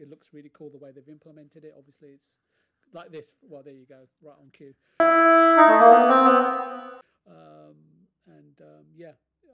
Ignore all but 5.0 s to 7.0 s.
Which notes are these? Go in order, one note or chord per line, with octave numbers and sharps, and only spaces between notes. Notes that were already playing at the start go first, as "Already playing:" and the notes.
Already playing: E4
D#4
A3
A#3
B3
C4
B3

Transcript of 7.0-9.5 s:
Um, and um, yeah,